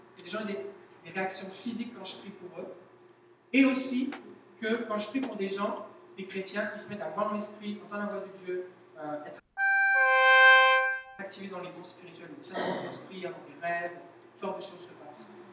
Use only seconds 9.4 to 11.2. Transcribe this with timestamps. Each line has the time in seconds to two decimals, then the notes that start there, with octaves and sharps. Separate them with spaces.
9.59 G5
9.97 C5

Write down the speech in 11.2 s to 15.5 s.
activés dans les dons spirituels, le saint d'esprit, avoir des rêves, toutes sortes de choses.